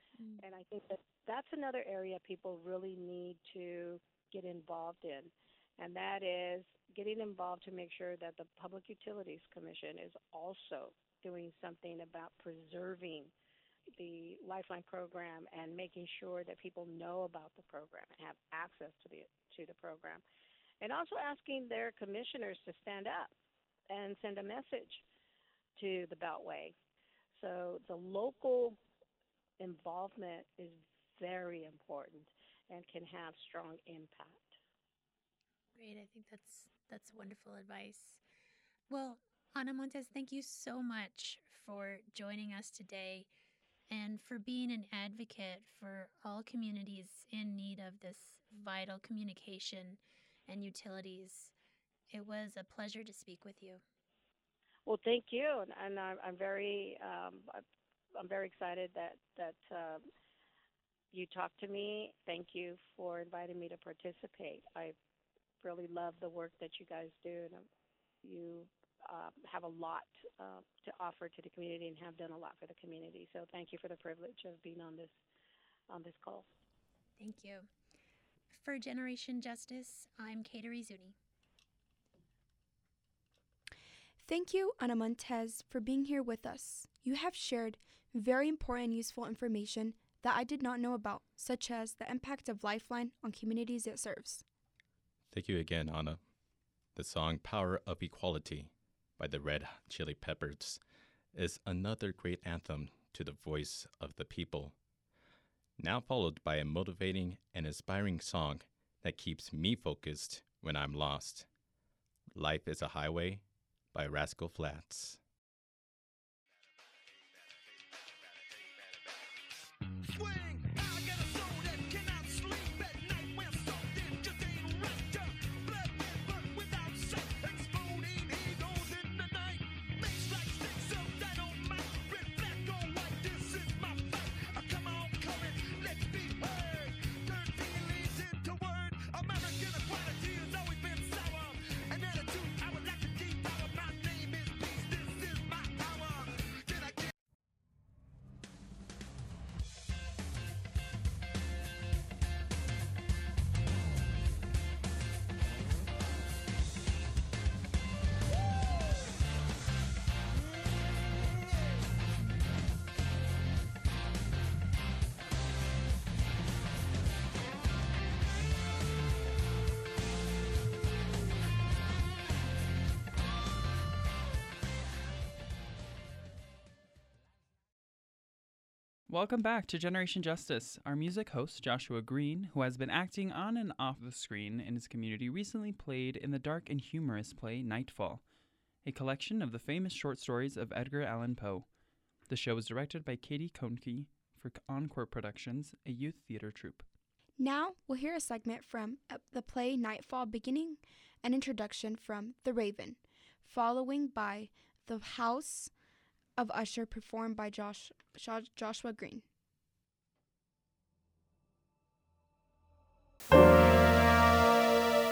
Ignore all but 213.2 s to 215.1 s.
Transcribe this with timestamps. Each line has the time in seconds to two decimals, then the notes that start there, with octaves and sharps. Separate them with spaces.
213.32 E2 F#3 A#3 D4 A#4 C5 D5 E5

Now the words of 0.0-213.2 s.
mm. and I think that that's another area people really need to get involved in, and that is getting involved to make sure that the Public Utilities Commission is also doing something about preserving the Lifeline program and making sure that people know about the program and have access to the to the program, and also asking their commissioners to stand up and send a message to the Beltway. So the local involvement is very important and can have strong impact. Great, I think that's that's wonderful advice. Well, Ana Montes, thank you so much for joining us today and for being an advocate for all communities in need of this vital communication and utilities. It was a pleasure to speak with you. Well, thank you, and, and I'm very um, I'm very excited that that uh, you talked to me. Thank you for inviting me to participate. I really love the work that you guys do, and you uh, have a lot uh, to offer to the community and have done a lot for the community. So thank you for the privilege of being on this on this call. Thank you. For Generation Justice, I'm Kateri Zuni. Thank you, Ana Montes, for being here with us. You have shared very important and useful information that I did not know about, such as the impact of Lifeline on communities it serves. Thank you again, Ana. The song Power of Equality by the Red Chili Peppers is another great anthem to the voice of the people. Now followed by a motivating and inspiring song that keeps me focused when I'm lost. Life is a Highway by Rascal Flatts. Welcome back to Generation Justice. Our music host, Joshua Green, who has been acting on and off the screen in his community, recently played in the dark and humorous play Nightfall, a collection of the famous short stories of Edgar Allan Poe. The show was directed by Katie Koenke for Encore Productions, a youth theater troupe. Now we'll hear a segment from uh, the play Nightfall beginning an introduction from The Raven, following by The House of Usher performed by Josh, Joshua Green.